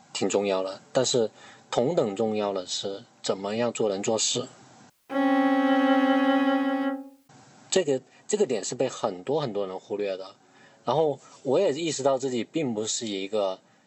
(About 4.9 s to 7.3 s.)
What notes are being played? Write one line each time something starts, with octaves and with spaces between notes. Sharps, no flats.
C4 C#4